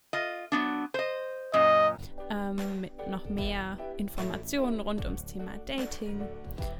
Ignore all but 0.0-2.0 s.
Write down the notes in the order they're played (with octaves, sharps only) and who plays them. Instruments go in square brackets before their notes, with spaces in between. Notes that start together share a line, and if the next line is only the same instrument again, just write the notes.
[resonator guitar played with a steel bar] F4 D#5
F#3 B3 D4
C5 D#5
[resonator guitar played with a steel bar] F#2 A#2 [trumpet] D#5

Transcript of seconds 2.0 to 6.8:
ähm, mit noch mehr Informationen rund ums Thema Dating.